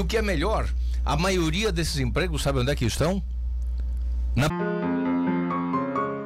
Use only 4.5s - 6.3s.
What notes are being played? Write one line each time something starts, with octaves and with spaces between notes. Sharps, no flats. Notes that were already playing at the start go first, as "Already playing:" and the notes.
Already playing: F3
G#3
F2
F2
F3
F2 C#6
C#3 C6
G#3 C#6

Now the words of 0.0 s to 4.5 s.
o que é melhor, a maioria desses empregos, sabe onde é que estão? Na